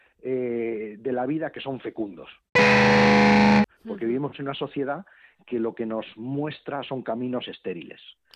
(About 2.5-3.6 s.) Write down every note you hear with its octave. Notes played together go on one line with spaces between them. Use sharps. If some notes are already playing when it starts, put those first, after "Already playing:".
G#3 B4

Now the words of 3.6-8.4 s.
porque vivimos en una sociedad que lo que nos muestra son caminos estériles.